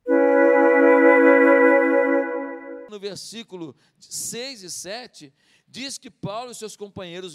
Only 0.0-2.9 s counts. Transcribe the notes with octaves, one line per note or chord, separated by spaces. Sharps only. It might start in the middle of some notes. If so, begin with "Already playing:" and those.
C#4 E4 B4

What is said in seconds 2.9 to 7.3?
no versículo 6 e 7, diz que Paulo e seus companheiros